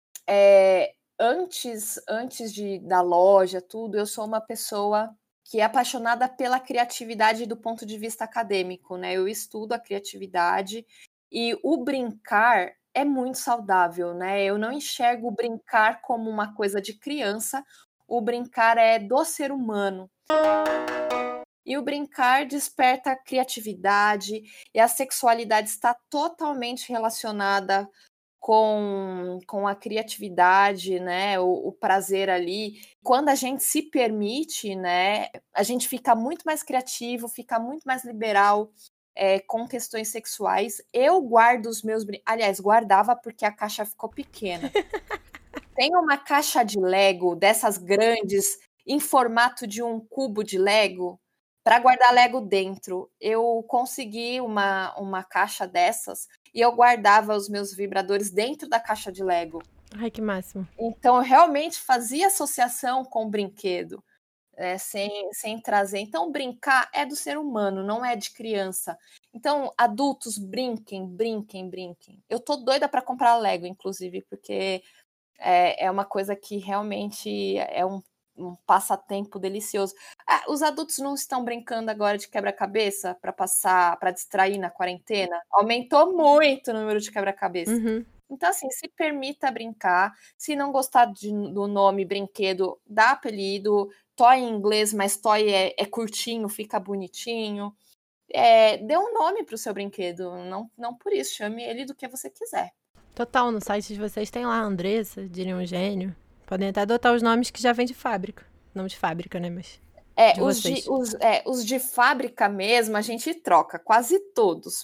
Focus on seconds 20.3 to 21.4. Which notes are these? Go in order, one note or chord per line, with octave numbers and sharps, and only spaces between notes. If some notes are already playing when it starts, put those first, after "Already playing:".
Already playing: D#4
G#3
B2
B2
B3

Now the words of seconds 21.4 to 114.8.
E o brincar desperta a criatividade e a sexualidade está totalmente relacionada com, com a criatividade, né, o, o, prazer ali. Quando a gente se permite, né, a gente fica muito mais criativo, fica muito mais liberal é, com questões sexuais. Eu guardo os meus, aliás, guardava porque a caixa ficou pequena. Tem uma caixa de Lego dessas grandes em formato de um cubo de Lego para guardar Lego dentro. Eu consegui uma, uma caixa dessas e eu guardava os meus vibradores dentro da caixa de Lego. Ai, que máximo. Então, eu realmente fazia associação com o brinquedo, é, sem, sem trazer. Então, brincar é do ser humano, não é de criança. Então, adultos, brinquem, brinquem, brinquem. Eu tô doida para comprar Lego, inclusive, porque é, é uma coisa que realmente é um um passatempo delicioso. Ah, os adultos não estão brincando agora de quebra-cabeça para passar, para distrair na quarentena? Aumentou muito o número de quebra-cabeça. Uhum. Então, assim, se permita brincar. Se não gostar de, do nome brinquedo, dá apelido. Toy em inglês, mas toy é, é curtinho, fica bonitinho. É, dê um nome para o seu brinquedo. Não, não por isso, chame ele do que você quiser. Total, no site de vocês tem lá Andressa, diria um gênio. Podem até adotar os nomes que já vem de fábrica. Não de fábrica, né? Mas. É, de os, de, os, é, os de fábrica mesmo a gente troca, quase todos,